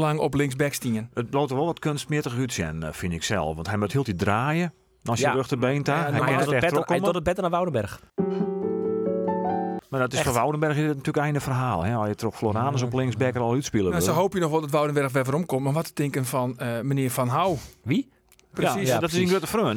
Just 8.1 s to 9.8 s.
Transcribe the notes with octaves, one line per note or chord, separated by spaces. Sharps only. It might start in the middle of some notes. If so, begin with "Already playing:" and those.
F#3 G4
F#3 G4
A2 A4
A2 A4
F#3 C#5
F#3 A5
F#5
A2 G5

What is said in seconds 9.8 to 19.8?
Maar dat is Echt. voor Woudenberg is het natuurlijk einde verhaal. Hè? Als je toch Floranus op linksback er al uitspelen Nou, hoop je nog wel dat Woudenberg weer waarom komt. Maar wat te denken van eh, meneer Van Hou? Wie? Precies. Ja, dat is een grote vreun.